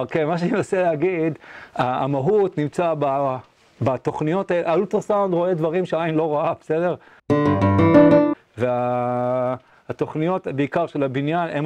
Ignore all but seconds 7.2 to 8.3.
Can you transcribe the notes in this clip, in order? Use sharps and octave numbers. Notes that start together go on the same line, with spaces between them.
D3
G2
G2
E3
D4
D4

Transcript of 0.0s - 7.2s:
כן, מה שאני מנסה להגיד, המהות נמצא ב, בתוכניות האולטרסאונד רואה דברים שהעין לא רואה, בסדר?